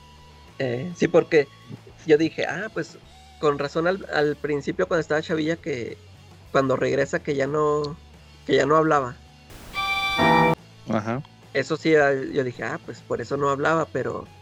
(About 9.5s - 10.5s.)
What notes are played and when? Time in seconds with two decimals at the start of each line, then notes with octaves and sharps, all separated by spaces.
9.74 G5 D6
10.19 D#2 E3 E4 G4 A#5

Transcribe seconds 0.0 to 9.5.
Eh, sí, porque yo dije, ah, pues con razón al, al principio cuando estaba Chavilla que cuando regresa que ya no, que ya no hablaba.